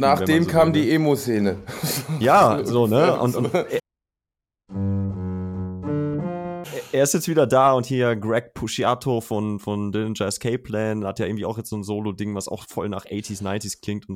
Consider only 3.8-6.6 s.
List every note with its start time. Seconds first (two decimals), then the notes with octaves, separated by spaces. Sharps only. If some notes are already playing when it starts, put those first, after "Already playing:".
4.70 G2
5.14 F#2
5.84 D3
6.23 F3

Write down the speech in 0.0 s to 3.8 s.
Nach wenn dem man so kam will, die ne? Emo-Szene. Ja, so, ne? Und, und